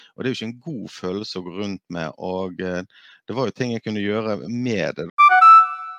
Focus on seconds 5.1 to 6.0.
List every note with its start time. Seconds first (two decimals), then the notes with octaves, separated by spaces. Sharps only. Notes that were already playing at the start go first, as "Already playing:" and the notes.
5.19 D6
5.30 F#5
5.41 E6